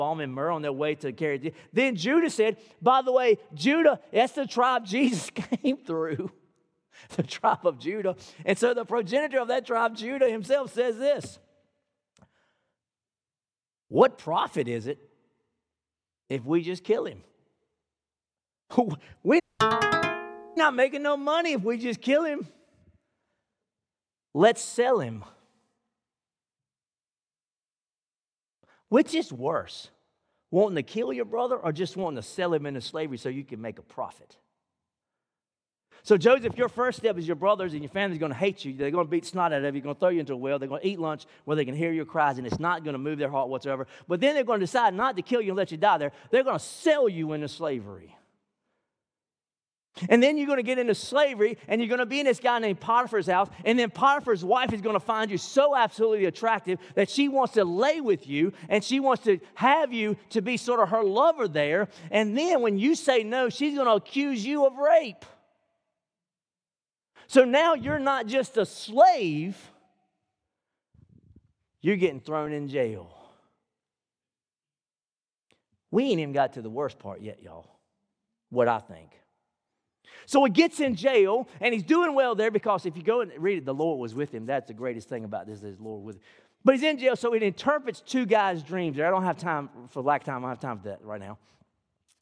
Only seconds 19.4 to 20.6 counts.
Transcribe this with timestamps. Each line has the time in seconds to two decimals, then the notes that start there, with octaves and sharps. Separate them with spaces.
19.60 A3
19.71 A#3
19.82 G#4
19.92 E4
20.03 F4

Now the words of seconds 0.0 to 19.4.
balm, and myrrh on their way to carry. Then Judah said, By the way, Judah, that's the tribe Jesus came through. The tribe of Judah. And so the progenitor of that tribe, Judah himself, says this what profit is it if we just kill him? We're